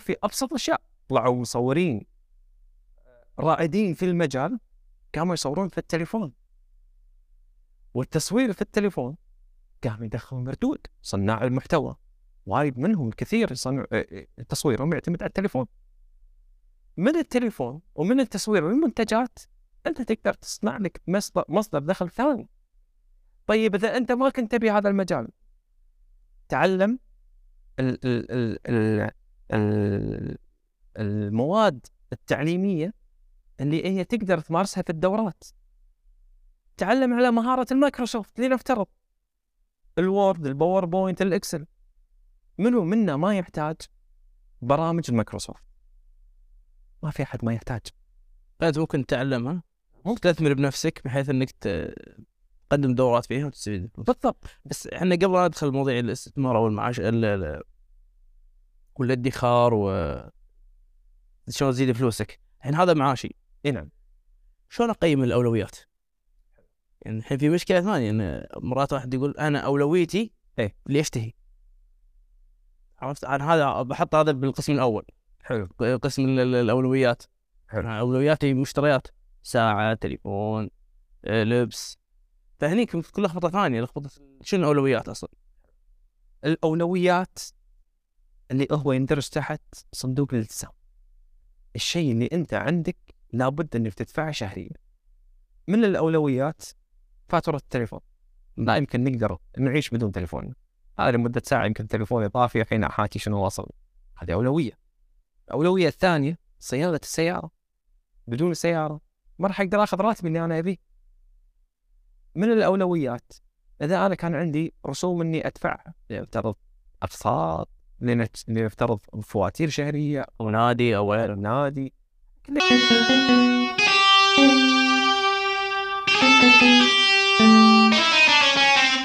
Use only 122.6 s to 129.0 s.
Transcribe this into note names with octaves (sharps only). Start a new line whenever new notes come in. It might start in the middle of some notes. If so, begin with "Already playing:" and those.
Already playing: F#4
B3
A#3
C4
B3
G#4
G4
C#4
C4
G4
G#4
C4 A4
B3 A4
B3 G#4
G4
A3
D#4
E4
D#4
D4
C#4
C#4
C4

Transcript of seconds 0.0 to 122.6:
في أبسط الأشياء. طلعوا مصورين رائدين في المجال قاموا يصورون في التليفون. والتصوير في التليفون قام يدخل مردود صناع المحتوى. وايد منهم الكثير يصنع تصويرهم يعتمد على التليفون. من التليفون ومن التصوير والمنتجات أنت تقدر تصنع لك مصدر مصدر دخل ثاني. طيب إذا أنت ما كنت تبي هذا المجال تعلم ال ال ال ال ال المواد التعليمية اللي هي تقدر تمارسها في الدورات. تعلم على مهارة المايكروسوفت لنفترض. ال Word ال PowerPoint ال Excel. منو منا ما يحتاج برامج المايكروسوفت ما في أحد ما يحتاج. انت ممكن تتعلمها ممكن. تستثمر بنفسك بحيث إنك تقدم دورات فيها وتستفيد. بالضبط. بس إحنا قبل لا ندخل مواضيع الاستثمار أو المعاش والادخار و شلون تزيد فلوسك. الحين هذا معاشي. إي نعم. شلون أقيم الأولويات؟ يعني الحين في مشكلة ثانية إن مرات واحد يقول أنا أولويتي إيه اللي اشتهي عرفت؟ أنا هذا بحط هذا بالقسم الأول. حلو. قسم الأولويات. حلو. أولوياتي مشتريات. ساعة تليفون آه، لبس. فهنيك كل لخبطة ثانية لخبطة شنو الأولويات أصلا؟ الأولويات اللي هو يندرج تحت صندوق الالتزام. الشيء اللي أنت عندك لابد أنك تدفعه شهريا. من الأولويات فاتورة التليفون. لا يمكن نقدر نعيش بدون تليفون. هذا لمدة ساعة يمكن تليفوني طافي الحين أحاكي شنو واصل هذه أولوية. الأولوية الثانية صيانة السيارة. بدون سيارة ما راح أقدر آخذ راتبي اللي أنا أبيه. من الأولويات؟ إذا أنا كان عندي رسوم إني ادفعها افترض أقساط لنفترض فواتير شهرية أو نادي أو غير نادي كله